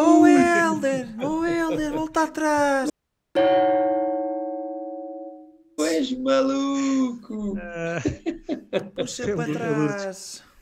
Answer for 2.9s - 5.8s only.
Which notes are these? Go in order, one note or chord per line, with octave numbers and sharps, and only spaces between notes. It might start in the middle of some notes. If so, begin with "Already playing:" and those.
D#4 E4 C#5 F#5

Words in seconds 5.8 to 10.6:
Tu és maluco! Ah, Puxa para trás!